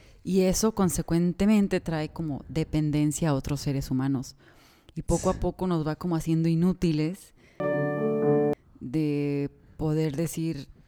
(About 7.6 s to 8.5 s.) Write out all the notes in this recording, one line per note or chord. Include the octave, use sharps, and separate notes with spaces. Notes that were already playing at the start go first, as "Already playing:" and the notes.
Already playing: D3 F#3 D5
D3
A3
D3